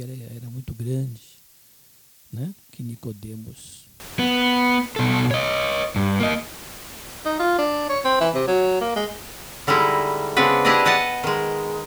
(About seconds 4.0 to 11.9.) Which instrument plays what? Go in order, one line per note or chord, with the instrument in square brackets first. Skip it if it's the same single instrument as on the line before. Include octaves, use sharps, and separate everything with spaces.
[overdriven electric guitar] B3
B2 A4
C#5 D#5
G2
A#3 D#5
[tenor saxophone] D#4
F4
D4
C#5
C4
E3
C3
F#3
A#3
G#3
[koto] D3 G3 G#3 D#4 E4
C#3 G#3 B3 C4 D4 B4
D4 E4 G4 G#4 D5 D#5
B4 D#5 F#5 A5
D#3 G#3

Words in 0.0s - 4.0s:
era, era muito grande, né? que Nicodemos